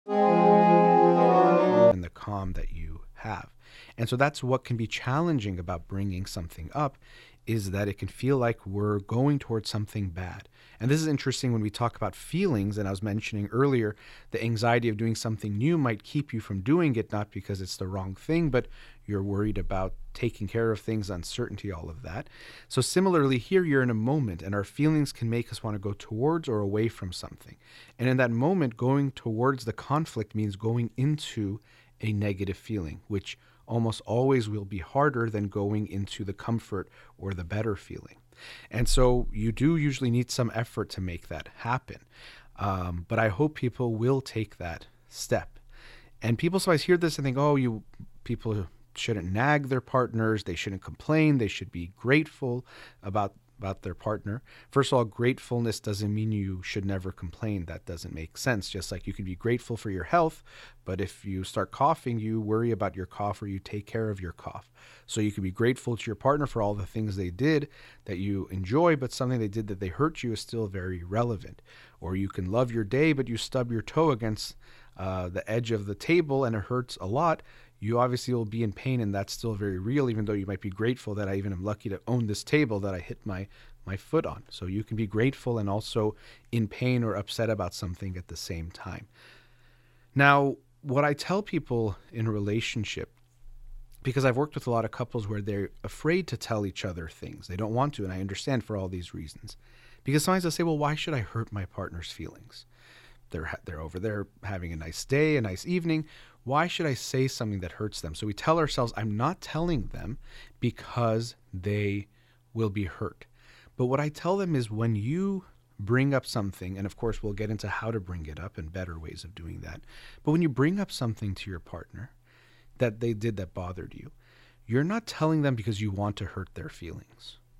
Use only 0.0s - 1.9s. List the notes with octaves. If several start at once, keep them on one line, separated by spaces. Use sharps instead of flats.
G#3 C4 G#4
F3
G#3
F3
C4
F3
G#3 B3 G#4
F#3 D4 F#4
F3 F4
F#3
D#4
A#2 D4